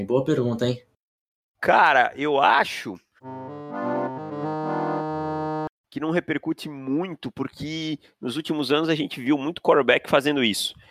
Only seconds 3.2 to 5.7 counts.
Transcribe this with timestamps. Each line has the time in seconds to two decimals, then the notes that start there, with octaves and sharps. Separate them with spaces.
3.22 G#2 C3
3.46 D3
3.69 G3 B3 D4 F4
3.82 B2
3.93 C3
4.16 G#2 D#3
4.30 D3
4.43 D#3
4.62 G3 B3 D4 F4
5.09 F2